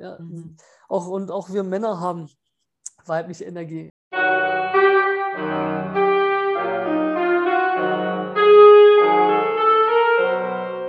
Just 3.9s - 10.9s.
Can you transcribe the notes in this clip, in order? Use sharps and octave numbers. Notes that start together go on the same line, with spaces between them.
G2 D#3 F#3 F#4
F#4
G4
F#2 D#3 F#3
G4
A#2 F#3 F4
D#4
F4
F#4
G#2 D#3 F#3
G#4
G#2 D#3 F#3 G#4
A4
A4
A#4
B2 F#3 C5